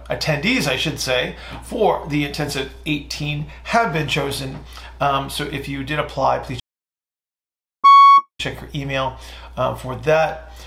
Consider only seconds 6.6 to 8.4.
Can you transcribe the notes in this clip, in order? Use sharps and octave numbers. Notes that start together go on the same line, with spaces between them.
C#6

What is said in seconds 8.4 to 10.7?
check your email uh, for that.